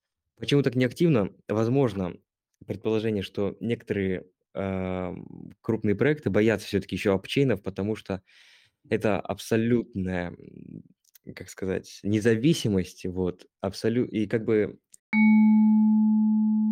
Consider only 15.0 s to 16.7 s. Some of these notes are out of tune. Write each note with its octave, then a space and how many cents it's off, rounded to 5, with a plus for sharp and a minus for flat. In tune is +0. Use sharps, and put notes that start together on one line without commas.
A3 -35